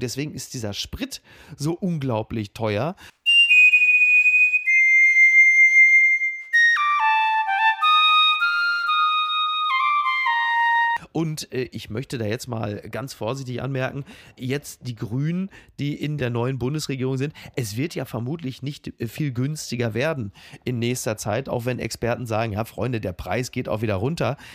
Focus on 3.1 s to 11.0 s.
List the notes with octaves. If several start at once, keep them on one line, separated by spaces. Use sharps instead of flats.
F7
D#7
D#7
C7
A#6
D6
A5
G5
A5
D#6
F6
D#6
C6
D6
C6
A#5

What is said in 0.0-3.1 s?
Deswegen ist dieser Sprit so unglaublich teuer.